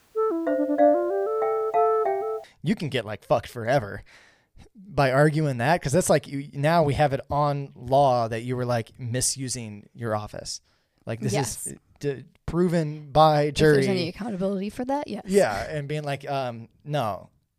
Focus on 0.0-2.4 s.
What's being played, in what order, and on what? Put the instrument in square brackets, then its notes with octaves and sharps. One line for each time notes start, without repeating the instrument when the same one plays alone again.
[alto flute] A4
E4
[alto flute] D4 [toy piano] C5 E5
[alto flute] D4
D4
[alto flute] D4 [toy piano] D5 F5
[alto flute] F4
G4
A4
[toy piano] E5 G5
[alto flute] A4 [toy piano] F5 A5
[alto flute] G4 [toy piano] E5 G5
[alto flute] A4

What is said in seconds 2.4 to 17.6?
you can get like fucked forever by arguing that because that's like you, now we have it on law that you were like misusing your office. Like this Yes. is d- proven by If jury. there's any accountability for that, yes. Yeah, and being like, um, no,